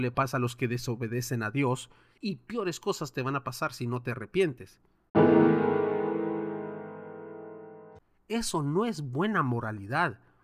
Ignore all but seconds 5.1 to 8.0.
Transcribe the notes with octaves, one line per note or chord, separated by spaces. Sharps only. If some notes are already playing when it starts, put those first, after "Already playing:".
G#2 D#3 E3 G#3 A3 B3